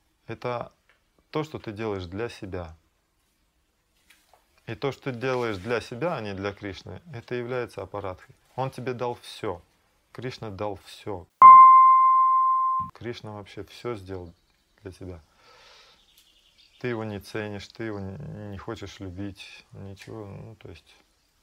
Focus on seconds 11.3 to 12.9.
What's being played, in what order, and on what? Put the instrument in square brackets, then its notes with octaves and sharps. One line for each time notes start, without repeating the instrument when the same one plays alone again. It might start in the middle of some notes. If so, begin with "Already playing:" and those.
[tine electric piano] C6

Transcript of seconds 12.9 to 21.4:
Кришна вообще все сделал для тебя. Ты его не ценишь, ты его не хочешь любить, ничего. Ну, то есть,